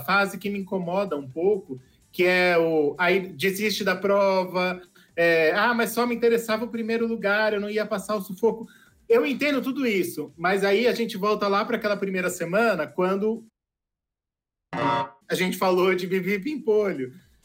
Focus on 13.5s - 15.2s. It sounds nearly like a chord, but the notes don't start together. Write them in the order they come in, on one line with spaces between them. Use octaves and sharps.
F2 A#2 C#3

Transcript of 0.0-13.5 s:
fase que me incomoda um pouco, que é o aí desiste da prova, é, ah, mas só me interessava o primeiro lugar, eu não ia passar o sufoco. Eu entendo tudo isso, mas aí a gente volta lá para aquela primeira semana, quando